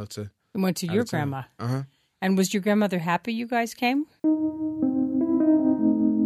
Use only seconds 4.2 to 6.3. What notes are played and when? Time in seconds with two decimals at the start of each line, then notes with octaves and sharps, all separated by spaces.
4.24 D#4
4.83 C4
5.21 E4
5.40 D#4
5.59 C4
5.79 A3